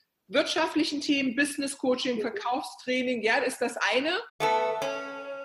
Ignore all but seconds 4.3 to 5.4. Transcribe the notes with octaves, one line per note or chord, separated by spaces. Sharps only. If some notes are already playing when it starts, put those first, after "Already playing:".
A3 B3 A4
C#4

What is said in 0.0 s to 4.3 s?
wirtschaftlichen Themen, Business Coaching, Verkaufstraining, ja, ist das eine,